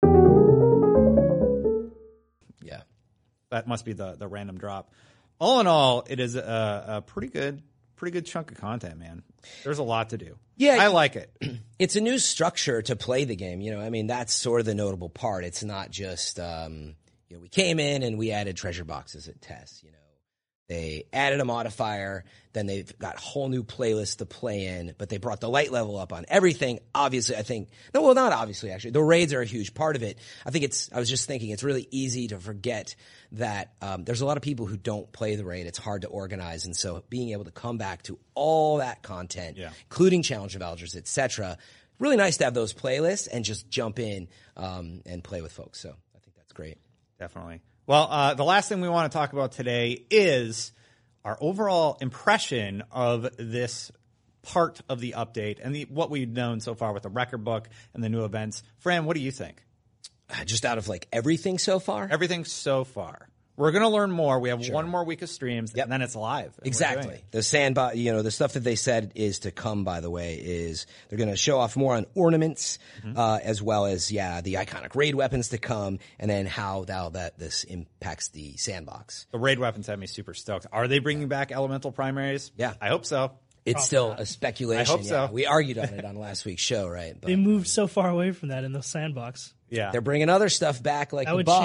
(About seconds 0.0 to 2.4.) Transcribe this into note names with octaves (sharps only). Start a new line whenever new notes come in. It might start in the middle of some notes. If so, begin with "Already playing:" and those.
E2 G4
F#4
C#3 E3 G3 A#3 G4
G#4
C3 A4
A#4
F3 A#3 C#4 A4
G#4
D2 C5
C#5
D3 F3 C#5
C5
C#2 B4
A#3 A4